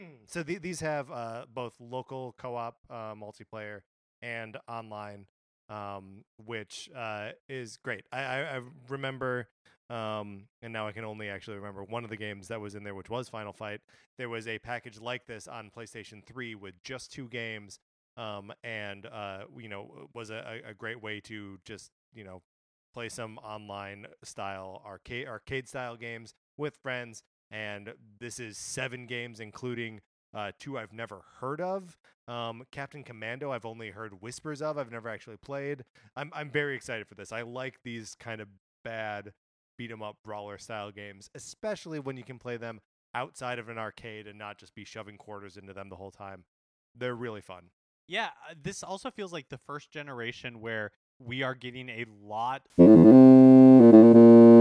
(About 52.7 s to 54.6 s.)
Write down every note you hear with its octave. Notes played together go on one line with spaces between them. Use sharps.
F2
A2
E2
A2
C3
A#2
A2
A#2
A#2